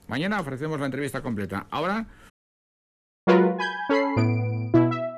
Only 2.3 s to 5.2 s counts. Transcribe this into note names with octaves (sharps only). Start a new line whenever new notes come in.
F#3 G#3 F4 F#4 A#4 B4
G#5 B5 G6 G#6
C#4 A4 B5 C7
A2 B3 D7
B2 E4
E5